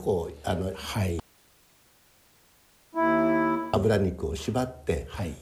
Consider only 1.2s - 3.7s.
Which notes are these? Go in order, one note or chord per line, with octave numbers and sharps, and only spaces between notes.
D#2 E4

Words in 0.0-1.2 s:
こうあの、はい。